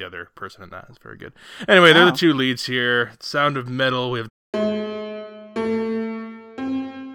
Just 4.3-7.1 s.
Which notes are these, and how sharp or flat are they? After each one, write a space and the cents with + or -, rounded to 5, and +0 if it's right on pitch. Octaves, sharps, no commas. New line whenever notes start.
G#3 +40
A3 +30
C4 +25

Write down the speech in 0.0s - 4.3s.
other person in that. It's very good. Anyway, they're Oh. the two leads here. Sound of Metal. We haven't